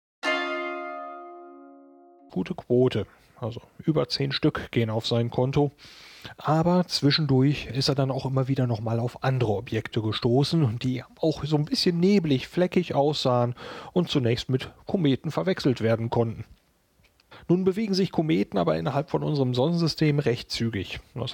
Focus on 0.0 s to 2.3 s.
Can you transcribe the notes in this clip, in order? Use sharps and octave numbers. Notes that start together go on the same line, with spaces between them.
C#4 F4 D#5 F5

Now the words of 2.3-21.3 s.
gute Quote. Also über zehn Stück gehen auf sein Konto. Aber zwischendurch ist er dann auch immer wieder nochmal auf andere Objekte gestoßen, die auch so ein bisschen neblig, fleckig aussahen und zunächst mit Kometen verwechselt werden konnten. Nun bewegen sich Kometen aber innerhalb von unserem Sonnensystem recht zügig. Das